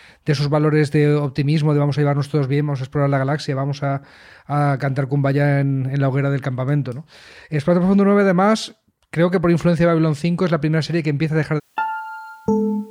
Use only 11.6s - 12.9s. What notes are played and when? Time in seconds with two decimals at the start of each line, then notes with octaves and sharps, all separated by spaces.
11.78 A5 F6
12.48 G#3 B3 A4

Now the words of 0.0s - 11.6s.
de esos valores de optimismo de vamos a llevarnos todos bien vamos a explorar la galaxia vamos a, cantar cumbaya en, en la hoguera del campamento ¿no? Espacio Profundo 9 además Creo que por influencia de Babylon 5 es la primera serie que empieza a dejar